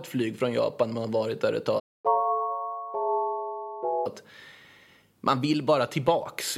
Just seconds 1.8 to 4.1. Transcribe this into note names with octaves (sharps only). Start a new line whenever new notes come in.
A4 C#5 F5 A#5 C#6
G#4 C#5 E5 A5 C#6
F#4 B4 E5 G#5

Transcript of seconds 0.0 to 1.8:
ett flyg från Japan. Man har varit där ett tag.